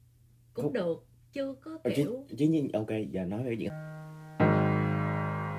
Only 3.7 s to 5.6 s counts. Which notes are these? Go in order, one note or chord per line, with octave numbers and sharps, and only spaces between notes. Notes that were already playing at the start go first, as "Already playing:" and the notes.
Already playing: D#3
G#1 G#2 D#3 F#3